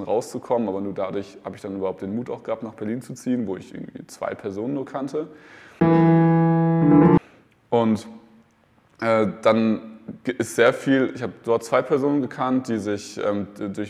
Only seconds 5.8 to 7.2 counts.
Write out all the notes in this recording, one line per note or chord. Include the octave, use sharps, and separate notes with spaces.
E3
D3
E3
D3 F3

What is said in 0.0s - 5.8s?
rauszukommen. Aber nur dadurch habe ich dann überhaupt den Mut auch gehabt, nach Berlin zu ziehen, wo ich irgendwie zwei Personen nur kannte.